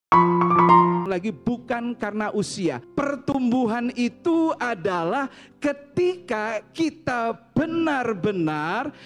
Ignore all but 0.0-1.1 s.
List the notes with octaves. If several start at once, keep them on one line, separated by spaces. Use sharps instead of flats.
F3 B5 C#6
C#6
D6
F3 B5 C#6
A#5 C6